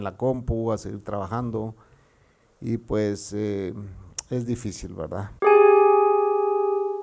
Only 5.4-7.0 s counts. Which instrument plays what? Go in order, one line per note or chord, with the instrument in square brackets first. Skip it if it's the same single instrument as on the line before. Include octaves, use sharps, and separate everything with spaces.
[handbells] G4 G#4 G#5